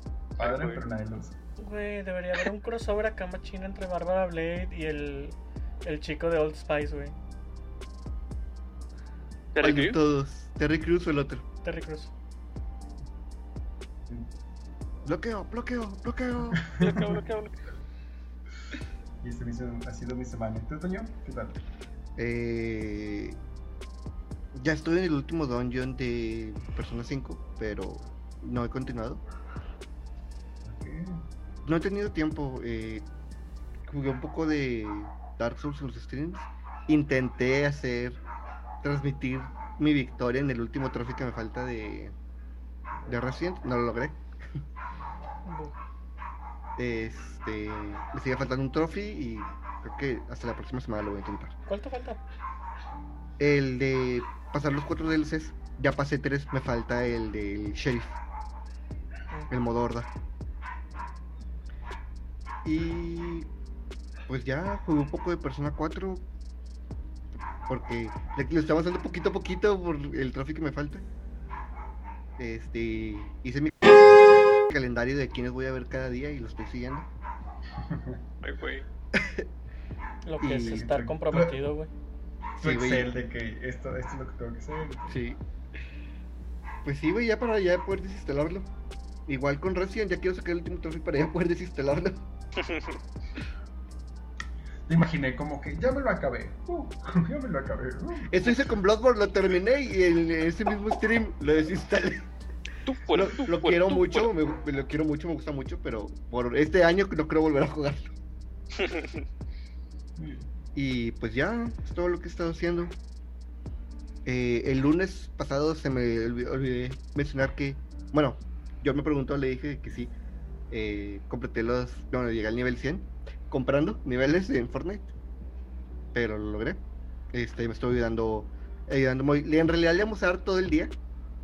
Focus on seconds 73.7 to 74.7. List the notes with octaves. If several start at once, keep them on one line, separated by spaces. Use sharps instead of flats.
G#4 C5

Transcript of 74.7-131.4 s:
calendario de quienes voy a ver cada día y lo estoy siguiendo. Ay, güey. Lo que es estar comprometido, güey. Tu Sí, güey. Excel de que esto, esto es lo que tengo que hacer. Sí. Pues sí, güey, ya para ya poder desinstalarlo. Igual con Resident, ya quiero sacar el último trofeo para ya poder desinstalarlo. Te imaginé como que ya me lo acabé. Uh, ya me lo acabé. Uh. Esto hice con Bloodborne, lo terminé y en ese mismo stream lo desinstalé. Tú fuera, Lo, tú lo fuera, quiero tú mucho, me, me lo quiero mucho, me gusta mucho, pero por este año no creo volver a jugarlo. Y pues ya, es todo lo que he estado haciendo. Eh, el lunes pasado se me olvi- olvidé mencionar que, bueno, yo me preguntó, le dije que sí, eh, completé los, bueno, llegué al nivel 100, comprando niveles en Fortnite, pero lo logré. Este, me estoy ayudando, ayudando muy, en realidad le íbamos a dar todo el día,